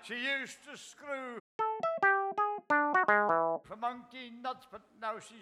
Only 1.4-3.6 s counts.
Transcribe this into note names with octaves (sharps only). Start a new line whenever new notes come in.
A4
E5
G4
G#4
D4
F#4
G#3
E3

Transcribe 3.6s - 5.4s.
for monkey nuts, but now she